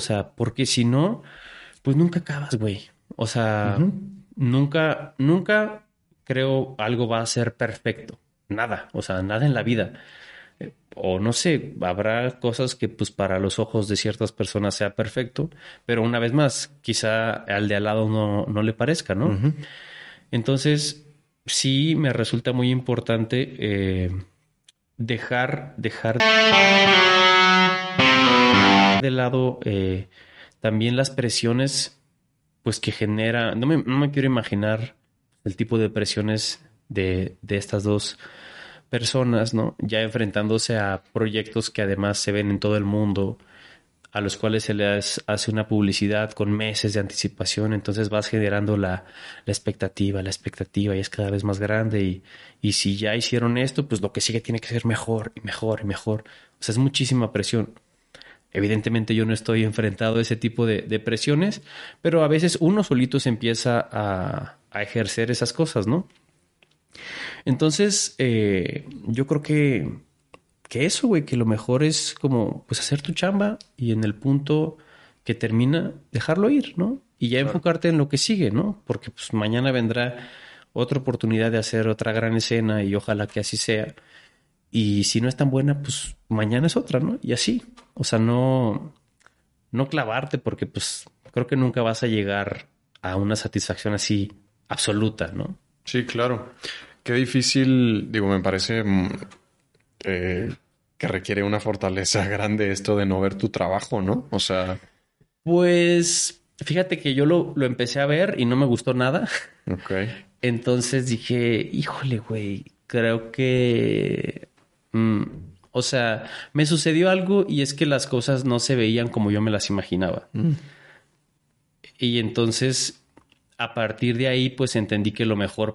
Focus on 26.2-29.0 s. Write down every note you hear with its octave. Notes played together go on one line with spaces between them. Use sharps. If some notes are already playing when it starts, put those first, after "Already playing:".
Already playing: A3
G3
G3
F#3
C3
B2
G2